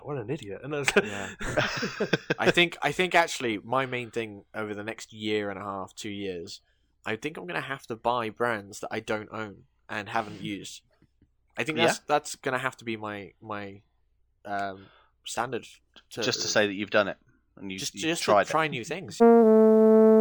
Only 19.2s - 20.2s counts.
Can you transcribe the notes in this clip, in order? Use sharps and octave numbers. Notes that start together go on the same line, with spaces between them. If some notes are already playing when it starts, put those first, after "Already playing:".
Already playing: A#3
A3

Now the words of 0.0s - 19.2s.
What an idiot! And I was Yeah. I think I think actually my main thing over the next year and a half, two years, I think I'm gonna have to buy brands that I don't own and haven't used. I think that's that's gonna have to be my my um, standard. To, just to say that you've done it and you just you just tried to try new things.